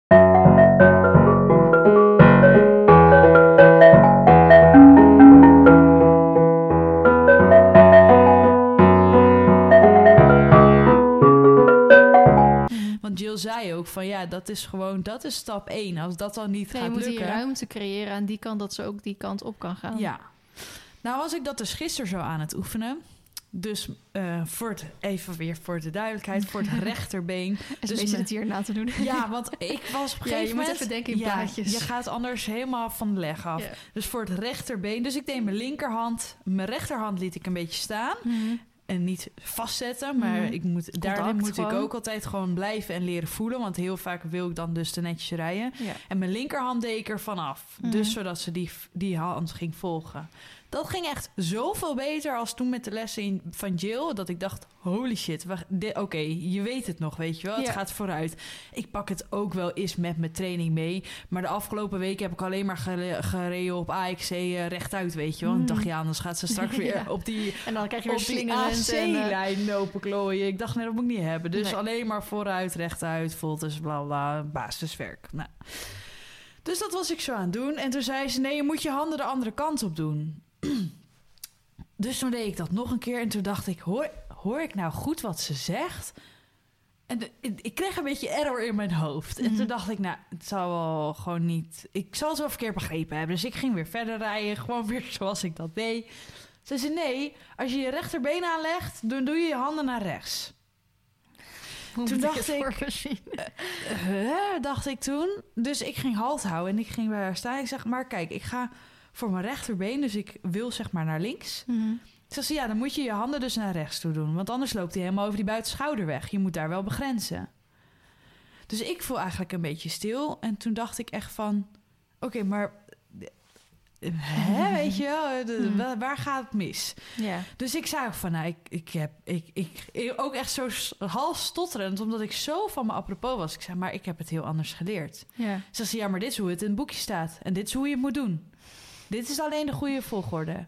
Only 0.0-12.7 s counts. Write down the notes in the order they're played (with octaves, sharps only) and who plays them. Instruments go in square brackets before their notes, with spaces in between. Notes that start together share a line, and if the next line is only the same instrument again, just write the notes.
[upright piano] F#2 [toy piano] E5
[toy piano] F#5
[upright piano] F#1
[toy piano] E5
[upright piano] F#2 [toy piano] C#5
[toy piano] B4
[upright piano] F#1
[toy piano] G#4
[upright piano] E3 [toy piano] F#4
[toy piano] B4
[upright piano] G#3
[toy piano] G#4
[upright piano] F#1 [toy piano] B4
[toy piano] C#5
[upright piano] G#3
[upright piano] E2 [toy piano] G#4
[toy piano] C#5
[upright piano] E3
[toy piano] B4
[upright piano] E3 [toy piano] C#5
[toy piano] E5
[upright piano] F#1
[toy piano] G#5
[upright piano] E2 [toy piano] F#5
[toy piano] E5
[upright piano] E2
[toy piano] C#4
[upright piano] G#3 [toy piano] E4
[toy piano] C#4
[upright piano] E2
[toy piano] E4
[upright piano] E3 [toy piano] B4
[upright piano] E3
E3
E2
[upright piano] B3 [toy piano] B4
[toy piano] C#5
[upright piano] F#2
[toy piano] E5
[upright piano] F#2 [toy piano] E5
[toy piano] E5
[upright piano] B3 [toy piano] F#5
[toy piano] G#5
[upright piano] B3
F#2
B3
F#2
[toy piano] E5
[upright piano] G#3 [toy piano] F#5
[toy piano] F#5
E5
[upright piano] C#2
[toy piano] B4
[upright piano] C#2 [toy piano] G#4
[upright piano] B3 [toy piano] E4
[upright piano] C#3 [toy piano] G#4
[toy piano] G#4
[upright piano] B3
[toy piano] B4
[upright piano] B3 [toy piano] C#5
[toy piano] F#5
[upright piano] C#2
[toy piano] G#5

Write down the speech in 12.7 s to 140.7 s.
Mhm. Want Jill zei ook van, ja, dat is gewoon, dat is stap één. Als dat dan niet je gaat moet die lukken. ruimte creëren aan die kant dat ze ook die kant op kan gaan. Ja. Nou was ik dat dus gisteren zo aan het oefenen. Dus eh, voor het, even weer voor de duidelijkheid, voor het rechterbeen. En Dus me- het hier na te doen. Ja, want ik was op een Ja, je gegeven moet moment... even denken in ja, plaatjes. Je gaat anders helemaal van de leg af. Ja. Dus voor het rechterbeen. Dus ik deed mijn linkerhand. Mijn rechterhand liet ik een beetje staan. Mhm. En niet vastzetten. Maar Mhm. ik moet, daarin moet ik ook altijd gewoon blijven en leren voelen. Want heel vaak wil ik dan dus te netjes rijden. Ja. En mijn linkerhand deed ik er vanaf. Mhm. Dus zodat ze die, die hand ging volgen. Dat ging echt zoveel beter als toen met de lessen in- van Jill. Dat ik dacht, holy shit. Oké, je weet het nog, weet je wel. Het Ja. gaat vooruit. Ik pak het ook wel eens met mijn training mee. Maar de afgelopen weken heb ik alleen maar gere- gereden op AXC eh, rechtuit, weet je wel. En ik dacht, ja, anders gaat ze straks weer Ja. op die En dan krijg je weer die eh, AC-lijn lopen klooien. Ik dacht, nee, dat moet ik niet hebben. Dus Nee. alleen maar vooruit, rechtuit, voltes, bla bla, basiswerk. Nou. Dus dat was ik zo aan het doen. En toen zei ze, nee, je moet je handen de andere kant op doen. Dus toen deed ik dat nog een keer en toen dacht ik, hoor, hoor ik nou goed wat ze zegt? En de- ik kreeg een beetje error in mijn hoofd. En Mhm. toen dacht ik, nou, het zal wel gewoon niet... Ik zal het wel verkeerd begrepen hebben. Dus ik ging weer verder rijden, gewoon weer zoals ik dat deed. Ze zei, nee, als je je rechterbeen aanlegt, dan doe je je handen naar rechts. Hoe Toen dacht ik- zien? Huh, dacht ik toen. Dus ik ging halt houden en ik ging bij haar staan. Ik zeg, maar kijk, ik ga voor mijn rechterbeen, dus ik wil zeg maar naar links. Mhm. Ze zei, ja, dan moet je je handen dus naar rechts toe doen. Want anders loopt hij helemaal over die buitenschouder weg. Je moet daar wel begrenzen. Dus ik voel eigenlijk een beetje stil. En toen dacht ik echt van... Oké, maar... Hè, weet je wel? de- Hmm. wa- waar gaat het mis? Ja. Dus ik zei ook van, nou, ik, ik heb... Ik, ik, ook echt zo half stotterend, omdat ik zo van me apropos was. Ik zei, maar ik heb het heel anders geleerd. Ja. Ze zei, ja, maar dit is hoe het in het boekje staat. En dit is hoe je het moet doen. Dit is alleen de goede volgorde.